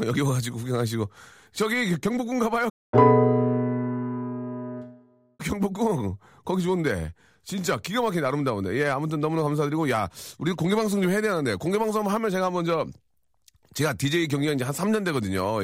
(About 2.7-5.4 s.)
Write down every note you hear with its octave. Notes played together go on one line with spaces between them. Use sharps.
B2 G#4 A4 B5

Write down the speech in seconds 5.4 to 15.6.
경복궁. 거기 좋은데. 진짜 기가 막히게 아름다운데. 예, 아무튼 너무나 감사드리고, 야, 우리 공개방송 좀 해야 되는데, 공개방송 하면 제가 한번 저, 제가 DJ 경력이 이제 한 3년 되거든요.